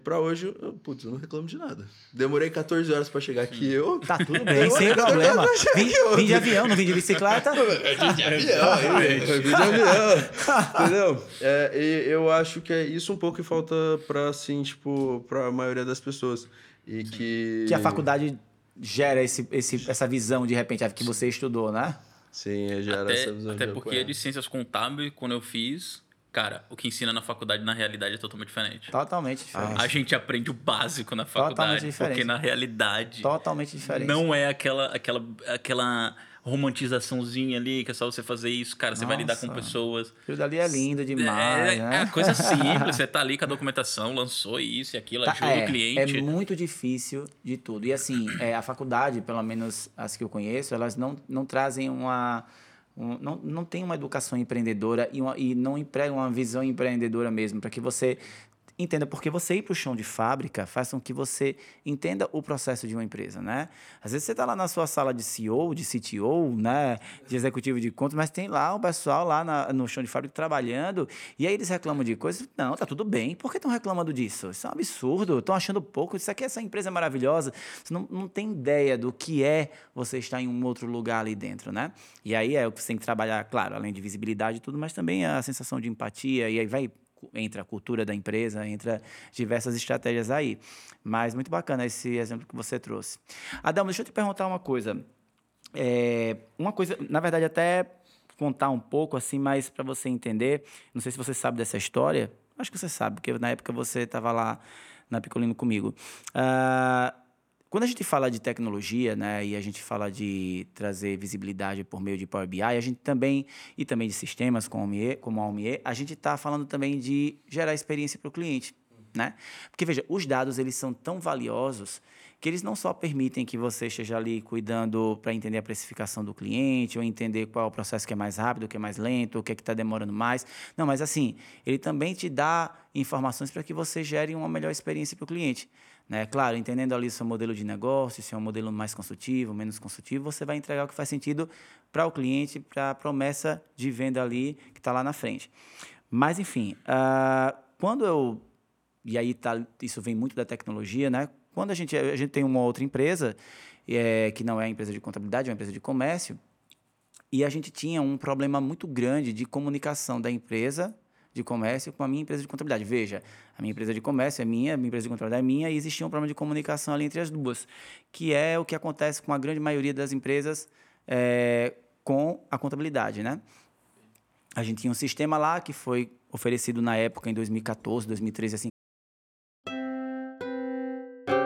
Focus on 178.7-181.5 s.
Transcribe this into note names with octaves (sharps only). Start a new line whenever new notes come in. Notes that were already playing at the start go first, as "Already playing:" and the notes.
C4 E5
C4 B4
C#3 C4 G4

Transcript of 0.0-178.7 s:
Para hoje, eu, putz, eu não reclamo de nada. Demorei 14 horas para chegar aqui. Eu... Tá tudo bem, sem problema. Vim, vim, de avião, não vim de bicicleta. vim de avião, vim de avião. Entendeu? É, eu acho que é isso um pouco que falta para assim, tipo, para a maioria das pessoas. E que. Que a faculdade gera esse, esse, essa visão, de repente, que você estudou, né? Sim, gera até, essa visão. Até porque é de ciências contábeis, quando eu fiz, Cara, o que ensina na faculdade, na realidade, é totalmente diferente. Totalmente diferente. A gente aprende o básico na faculdade. Totalmente diferente. Porque na realidade. Totalmente diferente. Não é aquela, aquela, aquela romantizaçãozinha ali, que é só você fazer isso, cara, você Nossa. vai lidar com pessoas. Aquilo dali é lindo demais. É, né? é coisa simples, você tá ali com a documentação, lançou isso e aquilo, tá, ajuda é, o cliente. É muito difícil de tudo. E assim, é, a faculdade, pelo menos as que eu conheço, elas não, não trazem uma um, não, não tem uma educação empreendedora e, uma, e não emprega uma visão empreendedora mesmo, para que você entenda, porque você ir para o chão de fábrica faz com que você entenda o processo de uma empresa, né? Às vezes você está lá na sua sala de CEO, de CTO, né? De executivo de contas, mas tem lá o pessoal lá na, no chão de fábrica trabalhando e aí eles reclamam de coisas. Não, tá tudo bem. Por que estão reclamando disso? Isso é um absurdo. Estão achando pouco. Isso aqui, essa empresa é maravilhosa. Você não, não tem ideia do que é você estar em um outro lugar ali dentro, né? E aí é o que você tem que trabalhar, claro, além de visibilidade e tudo, mas também a sensação de empatia e aí vai entra a cultura da empresa, entra diversas estratégias aí. Mas muito bacana esse exemplo que você trouxe. Adão, deixa eu te perguntar uma coisa. É, uma coisa, na verdade, até contar um pouco assim, mas para você entender, não sei se você sabe dessa história, acho que você sabe, porque na época você estava lá na Picolino comigo. Uh, quando a gente fala de tecnologia, né, e a gente fala de trazer visibilidade por meio de Power BI, a gente também, e também de sistemas como, OMIE, como a a gente está falando também de gerar experiência para o cliente. Né? Porque, veja, os dados eles são tão valiosos que eles não só permitem que você esteja ali cuidando para entender a precificação do cliente, ou entender qual é o processo que é mais rápido, o que é mais lento, o que é que está demorando mais. Não, mas assim, ele também te dá informações para que você gere uma melhor experiência para o cliente. Né? Claro, entendendo ali seu modelo de negócio, se é um modelo mais consultivo, menos consultivo, você vai entregar o que faz sentido para o cliente, para a promessa de venda ali que está lá na frente. Mas, enfim, uh, quando eu. E aí tá, isso vem muito da tecnologia, né? Quando a gente, a gente tem uma outra empresa, é, que não é empresa de contabilidade, é uma empresa de comércio, e a gente tinha um problema muito grande de comunicação da empresa de comércio com a minha empresa de contabilidade. Veja, a minha empresa de comércio é minha, a minha empresa de contabilidade é minha, e existia um problema de comunicação ali entre as duas, que é o que acontece com a grande maioria das empresas é, com a contabilidade, né? A gente tinha um sistema lá que foi oferecido na época, em 2014, 2013, assim